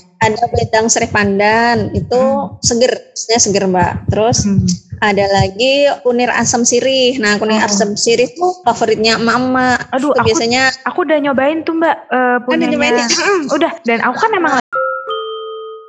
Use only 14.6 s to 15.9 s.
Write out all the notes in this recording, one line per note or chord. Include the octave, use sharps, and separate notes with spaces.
C5 E6 F6
A4 D#6 G7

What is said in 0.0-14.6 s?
Ada wedang sereh pandan itu Hmm. seger, maksudnya seger mbak. Terus Hmm. Ada lagi kunir asam sirih. Nah kunir Oh. asam sirih tuh favoritnya emak-emak. Aduh, aku biasanya aku udah nyobain tuh mbak punyanya. nyobain? Mm, udah dan aku kan emang Ah.